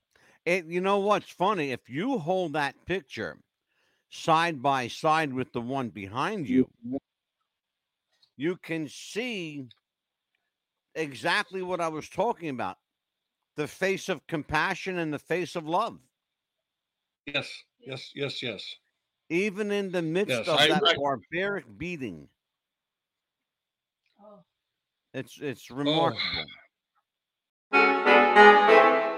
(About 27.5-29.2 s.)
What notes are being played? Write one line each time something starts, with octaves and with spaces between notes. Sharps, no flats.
G#3 C#4 F#4 A4
G#3 B3 D4 F#4 A4
G#3 B3 D4
E3 A3 C4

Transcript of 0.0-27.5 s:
It, you know what's funny? If you hold that picture side by side with the one behind you, you can see exactly what I was talking about the face of compassion and the face of love. Yes, yes, yes, yes. Even in the midst yes, of I, that I, barbaric beating. Oh. It's it's oh. remarkable. Oh.